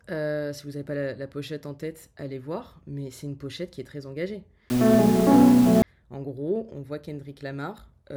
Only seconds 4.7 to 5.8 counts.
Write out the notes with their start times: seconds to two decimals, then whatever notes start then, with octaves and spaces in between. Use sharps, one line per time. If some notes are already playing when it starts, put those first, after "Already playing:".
Already playing: B2
4.81 A3
4.98 F#3 G#3
5.15 A3
5.27 C#4
5.31 B2 B3
5.65 F#3 A3